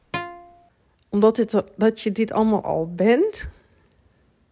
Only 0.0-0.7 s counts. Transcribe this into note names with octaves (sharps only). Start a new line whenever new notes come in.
F4